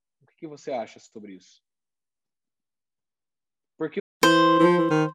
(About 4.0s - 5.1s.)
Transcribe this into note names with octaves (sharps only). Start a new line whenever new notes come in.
E3 C5
E3
F3
E3
D#3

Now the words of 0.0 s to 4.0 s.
O que, que você acha sobre isso? Porque